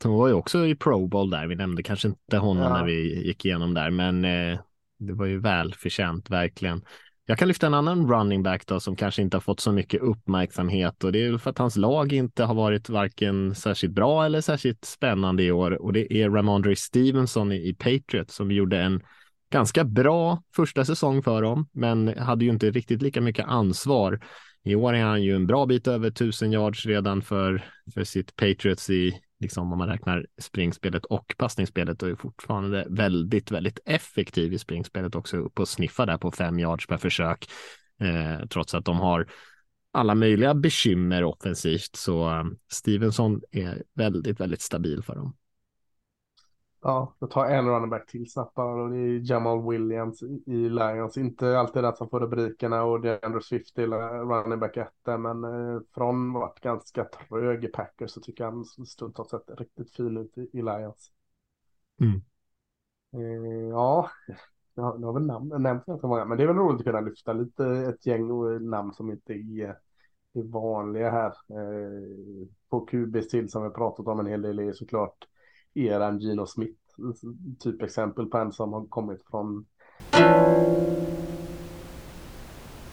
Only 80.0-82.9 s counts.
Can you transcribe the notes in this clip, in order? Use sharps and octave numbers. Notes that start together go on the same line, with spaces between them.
E3 F3 C#4 D4 B4 E5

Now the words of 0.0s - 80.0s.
Hon var ju också i Pro Bowl där. Vi nämnde kanske inte honom ja. när vi gick igenom där, men eh, det var ju välförtjänt verkligen. Jag kan lyfta en annan running back då som kanske inte har fått så mycket uppmärksamhet och det är för att hans lag inte har varit varken särskilt bra eller särskilt spännande i år och det är Ramondre Stevenson i, i Patriot som gjorde en ganska bra första säsong för dem, men hade ju inte riktigt lika mycket ansvar i år är han ju en bra bit över 1000 yards redan för, för sitt Patriots i, liksom om man räknar springspelet och passningsspelet och är fortfarande väldigt, väldigt effektiv i springspelet också upp och sniffa där på fem yards per försök. Eh, trots att de har alla möjliga bekymmer offensivt så eh, Stevenson är väldigt, väldigt stabil för dem. Ja, då tar en running back till snabbt och det är Jamal Williams i Lions. Inte alltid den som får rubrikerna och det är Andrew Swift till running back 1 men eh, från varit ganska trög i Packers så tycker jag han stundtals sett riktigt fin ut i, i Lions. Mm. Eh, ja, jag har väl namn, nämnt ganska många, men det är väl roligt att kunna lyfta lite ett gäng namn som inte är, är vanliga här. Eh, på QBs till som vi pratat om en hel del är såklart eran Gino Smith. Typ exempel på en som har kommit från